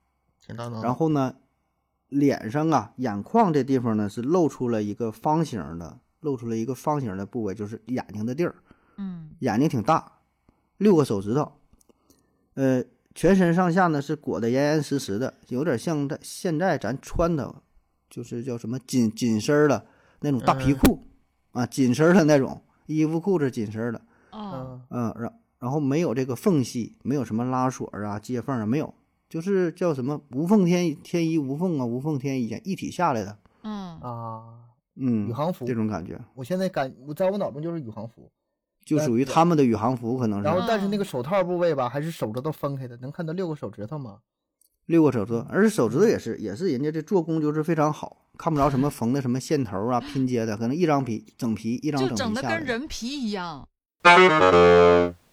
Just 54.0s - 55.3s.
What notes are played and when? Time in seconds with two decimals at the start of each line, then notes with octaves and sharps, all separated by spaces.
54.05 F3
54.16 F#3
54.28 D#3
54.40 F#2
54.51 F2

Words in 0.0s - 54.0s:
挺大脑。然后呢，脸上啊眼眶这地方呢是露出了一个方形的，露出了一个方形的部位，就是眼睛的地儿。嗯眼睛挺大，六个手指头，呃，全身上下呢是裹得严严实实的，有点像在现在咱穿的，就是叫什么紧紧身儿的那种大皮裤、啊，紧身儿的那种衣服裤子紧身儿的，哦，嗯。嗯、然然后没有这个缝隙，没有什么拉锁啊、接缝啊，没有，就是叫什么无缝天天衣无缝啊，无缝天衣一体下来的，嗯，啊，嗯，宇航服这种感觉。我现在感我在我脑中就是宇航服，就属于他们的宇航服，可能是然后但是那个手套部位吧，还是手指头分开的，能看到六个手指头吗？六个手指头，而且手指头也是也是人家这做工就是非常好，看不着什么缝的什么线头啊、拼接的，可能一张皮整皮一张就整整的跟人皮一样，